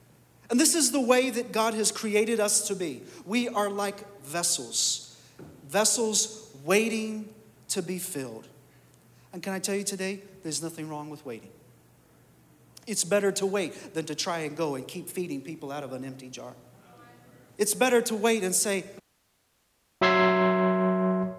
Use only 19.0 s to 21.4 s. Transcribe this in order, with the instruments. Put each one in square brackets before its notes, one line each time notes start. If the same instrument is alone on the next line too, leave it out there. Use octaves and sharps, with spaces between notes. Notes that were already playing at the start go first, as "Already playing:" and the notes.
[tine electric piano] F#3 E5 C6 E6 G#6 C7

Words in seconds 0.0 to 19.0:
And this is the way that God has created us to be. We are like vessels, vessels waiting to be filled. And can I tell you today, there's nothing wrong with waiting. It's better to wait than to try and go and keep feeding people out of an empty jar. It's better to wait and say,